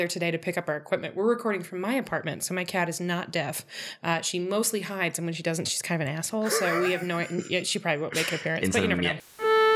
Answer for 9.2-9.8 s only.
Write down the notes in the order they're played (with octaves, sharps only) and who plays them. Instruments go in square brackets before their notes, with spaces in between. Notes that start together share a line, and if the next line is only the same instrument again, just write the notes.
[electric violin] A4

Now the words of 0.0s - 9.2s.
there today to pick up our equipment. We're recording from my apartment, so my cat is not deaf. Uh, she mostly hides, and when she doesn't, she's kind of an asshole. So we have no. yeah, she probably won't make an appearance, but Instead you of, never meow- know.